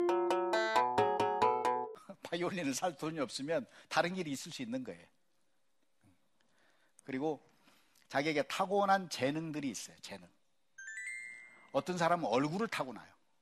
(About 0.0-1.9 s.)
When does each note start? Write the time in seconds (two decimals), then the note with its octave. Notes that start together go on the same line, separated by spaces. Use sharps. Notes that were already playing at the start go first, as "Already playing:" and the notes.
Already playing: F4
0.09 F#3
0.30 F#3
0.53 A3
0.76 B2
0.98 F#3 G#4
1.20 F#3 G#4
1.42 B2 A4
1.65 B2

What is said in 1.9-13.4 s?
바이올린을 살 돈이 없으면 다른 길이 있을 수 있는 거예요. 그리고 자기에게 타고난 재능들이 있어요. 재능. 어떤 사람은 얼굴을 타고나요.